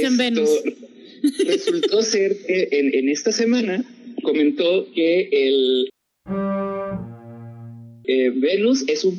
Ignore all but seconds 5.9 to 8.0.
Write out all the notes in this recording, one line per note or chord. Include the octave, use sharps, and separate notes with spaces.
G3
A#2